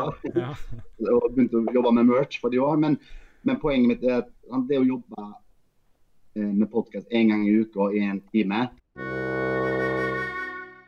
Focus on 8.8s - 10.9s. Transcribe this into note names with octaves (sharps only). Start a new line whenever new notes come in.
C2 F#4